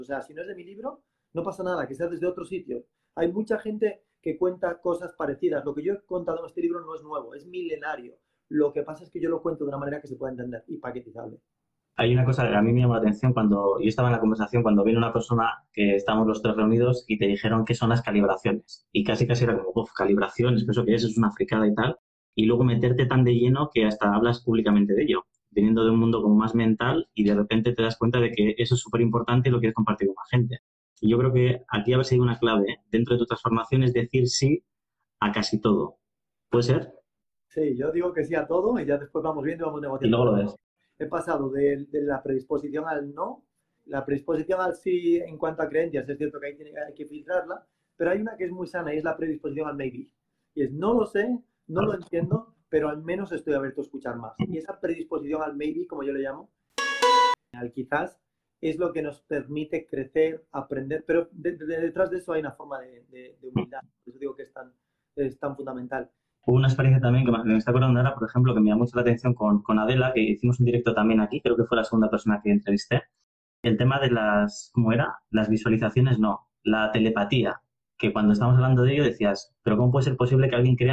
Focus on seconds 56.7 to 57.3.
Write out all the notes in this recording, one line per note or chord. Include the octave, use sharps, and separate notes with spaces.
C#5
B4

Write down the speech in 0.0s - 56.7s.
O sea, si no es de mi libro, no pasa nada, que sea desde otro sitio. Hay mucha gente que cuenta cosas parecidas. Lo que yo he contado en este libro no es nuevo, es milenario. Lo que pasa es que yo lo cuento de una manera que se pueda entender y paquetizable hay una cosa que a mí me llamó la atención cuando yo estaba en la conversación, cuando vino una persona que estábamos los tres reunidos y te dijeron qué son las calibraciones. Y casi casi era como, uff, calibraciones, eso que es, es una fricada y tal. Y luego meterte tan de lleno que hasta hablas públicamente de ello, viniendo de un mundo como más mental y de repente te das cuenta de que eso es súper importante y lo quieres compartir con la gente. Y yo creo que aquí ha sido una clave dentro de tu transformación es decir sí a casi todo. ¿Puede ser? Sí, yo digo que sí a todo y ya después vamos viendo y vamos negociando. Y luego lo ves he pasado de, la predisposición al no, la predisposición al sí en cuanto a creencias, es cierto que hay, hay que filtrarla, pero hay una que es muy sana y es la predisposición al maybe. Y es no lo sé, no lo entiendo, pero al menos estoy abierto a escuchar más. Y esa predisposición al maybe, como yo le llamo,